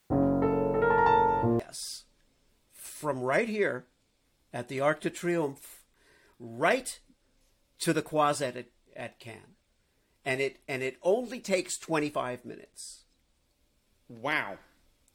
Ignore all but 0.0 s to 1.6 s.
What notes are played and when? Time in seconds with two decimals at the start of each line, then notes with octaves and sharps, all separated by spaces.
0.10 F#1 F#2 C#3
0.42 A4
0.74 A4
0.82 A#4
0.90 A5
0.98 A#5
1.06 A5
1.42 A#2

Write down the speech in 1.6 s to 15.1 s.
us from right here at the Arc de Triomphe right to the Croisette at, at Cannes. And it and it only takes 25 minutes. Wow.